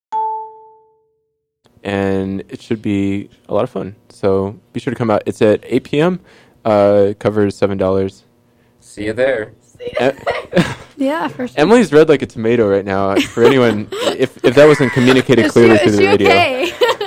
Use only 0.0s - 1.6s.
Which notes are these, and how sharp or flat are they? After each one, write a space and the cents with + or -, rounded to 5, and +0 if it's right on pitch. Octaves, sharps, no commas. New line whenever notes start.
A4 +0 A5 -5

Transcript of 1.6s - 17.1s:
and it should be a lot of fun. So be sure to come out. It's at 8 p.m. Uh, covers seven dollars. See you there. Yeah, for sure. Emily's red like a tomato right now. Uh, for anyone, if if that wasn't communicated clearly she, through the she radio, okay?